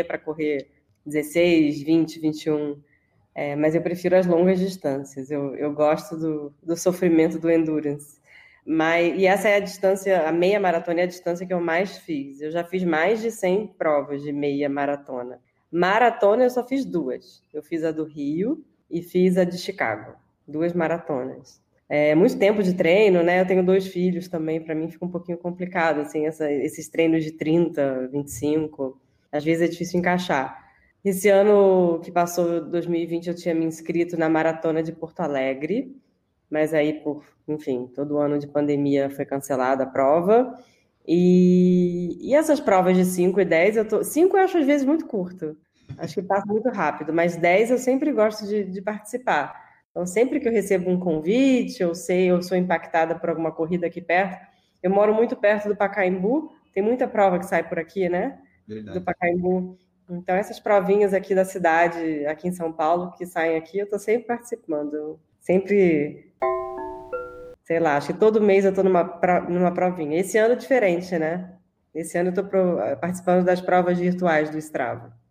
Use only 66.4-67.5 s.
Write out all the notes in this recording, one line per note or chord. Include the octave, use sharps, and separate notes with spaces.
F#4 E5 G5
D#4
B4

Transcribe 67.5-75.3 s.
sei lá, acho que todo mês eu estou numa, numa provinha. Esse ano é diferente, né? Esse ano eu estou participando das provas virtuais do Strava.